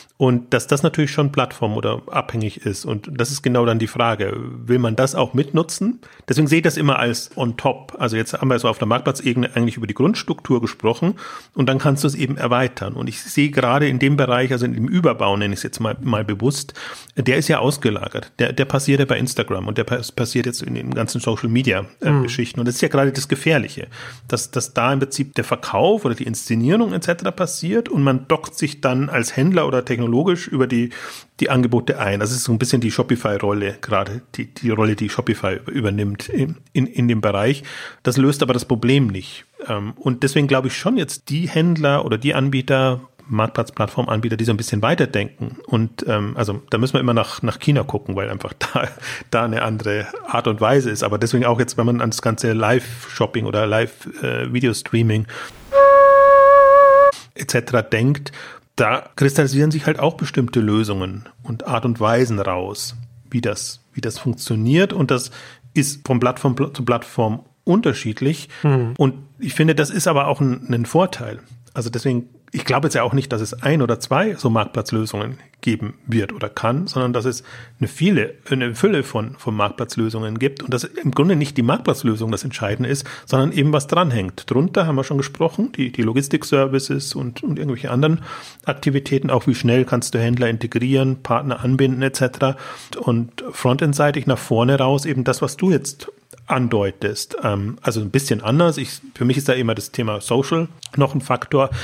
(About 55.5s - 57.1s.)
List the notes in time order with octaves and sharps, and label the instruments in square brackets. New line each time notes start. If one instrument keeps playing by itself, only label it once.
[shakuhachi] C#5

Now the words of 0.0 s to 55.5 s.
Und dass das natürlich schon Plattform oder abhängig ist. Und das ist genau dann die Frage. Will man das auch mitnutzen? Deswegen sehe ich das immer als on top. Also jetzt haben wir so auf der Marktplatzebene eigentlich über die Grundstruktur gesprochen und dann kannst du es eben erweitern. Und ich sehe gerade in dem Bereich, also in dem Überbau, nenne ich es jetzt mal, mal bewusst, der ist ja ausgelagert. Der, der passiert ja bei Instagram und der passiert jetzt in den ganzen Social Media äh, mhm. Geschichten. Und das ist ja gerade das Gefährliche, dass, dass da im Prinzip der Verkauf oder die Inszenierung etc. passiert und man dockt sich dann als Händler oder technologisch über die, die Angebote ein. Das ist so ein bisschen die Shopify-Rolle, gerade die, die Rolle, die Shopify übernimmt in, in, in dem Bereich. Das löst aber das Problem nicht. Ähm, und deswegen glaube ich schon jetzt die Händler oder die Anbieter, Marktplatzplattformanbieter, die so ein bisschen weiterdenken. Und ähm, also da müssen wir immer nach, nach China gucken, weil einfach da, da eine andere Art und Weise ist. Aber deswegen auch jetzt, wenn man an das ganze Live-Shopping oder Live-Video-Streaming